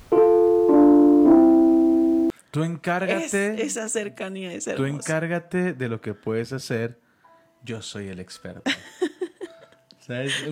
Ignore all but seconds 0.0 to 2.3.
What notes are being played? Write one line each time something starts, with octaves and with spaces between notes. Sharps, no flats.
F4 A4
D4 F4
C4 E4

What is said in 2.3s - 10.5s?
Tú Es, encárgate, esa cercanía es tú hermosa. encárgate de lo que puedes hacer. Yo soy el experto. ¿Sabes?